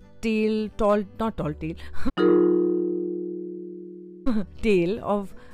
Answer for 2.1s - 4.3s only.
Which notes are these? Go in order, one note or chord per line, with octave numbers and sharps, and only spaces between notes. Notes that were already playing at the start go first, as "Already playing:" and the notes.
F#3 D#4 F4 G#4 A#4